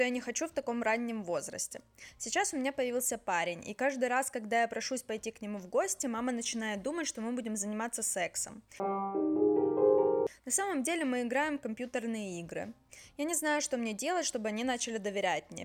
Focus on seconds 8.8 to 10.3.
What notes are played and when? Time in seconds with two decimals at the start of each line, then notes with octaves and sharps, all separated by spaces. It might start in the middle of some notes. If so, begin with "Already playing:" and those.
Already playing: G3
9.15 D#4 G4
9.36 F4 G#4
9.56 G4 A#4
9.77 G#4 C5
9.98 G4 A#4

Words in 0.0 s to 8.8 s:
я не хочу в таком раннем возрасте. Сейчас у меня появился парень, и каждый раз, когда я прошусь пойти к нему в гости, мама начинает думать, что мы будем заниматься сексом.